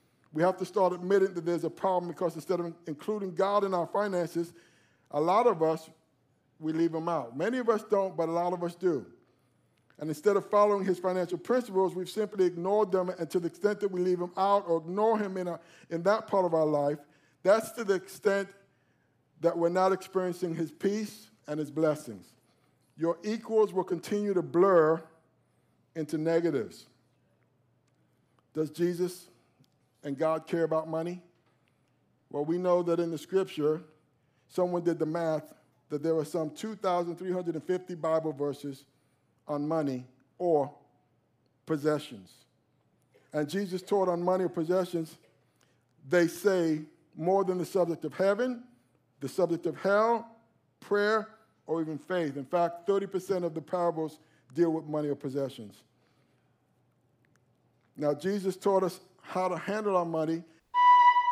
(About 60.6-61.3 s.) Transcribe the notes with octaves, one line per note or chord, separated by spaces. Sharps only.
B5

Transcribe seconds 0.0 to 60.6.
We have to start admitting that there's a problem because instead of including God in our finances, a lot of us, we leave him out. Many of us don't, but a lot of us do. And instead of following his financial principles, we've simply ignored them. And to the extent that we leave him out or ignore him in, a, in that part of our life, that's to the extent that we're not experiencing his peace and his blessings your equals will continue to blur into negatives. Does Jesus and God care about money? Well, we know that in the scripture, someone did the math that there are some 2,350 Bible verses on money or possessions. And Jesus taught on money or possessions, they say more than the subject of heaven, the subject of hell, prayer, or even faith. In fact, 30% of the parables deal with money or possessions. Now, Jesus taught us how to handle our money,